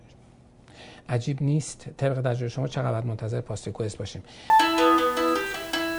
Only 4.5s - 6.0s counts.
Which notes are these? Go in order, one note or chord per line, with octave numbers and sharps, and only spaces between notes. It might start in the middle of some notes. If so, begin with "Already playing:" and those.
Already playing: A5
E4
B3
B3
E4
G4
E4
E4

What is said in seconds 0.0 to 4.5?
عجیب نیست. طبق تجربه شما چقدر منتظر pass request باشیم.